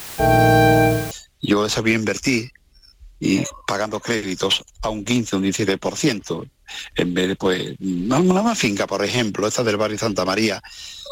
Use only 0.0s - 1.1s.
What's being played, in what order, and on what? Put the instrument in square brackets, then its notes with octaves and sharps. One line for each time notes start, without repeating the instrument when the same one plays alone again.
[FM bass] A#1 [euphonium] D#3 [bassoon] A3 [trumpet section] G5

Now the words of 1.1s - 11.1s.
Yo he sabido invertir y pagando créditos a un 15, un 17%, en vez de pues, una, una finca, por ejemplo, esta del barrio Santa María,